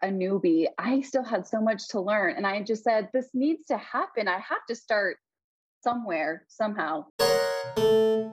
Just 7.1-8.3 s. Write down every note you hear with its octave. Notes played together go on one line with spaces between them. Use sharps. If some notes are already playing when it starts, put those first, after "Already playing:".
A#4 C#5 D#5 F#5 C6
A3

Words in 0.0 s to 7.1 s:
a newbie. I still had so much to learn. And I just said, this needs to happen. I have to start somewhere, somehow,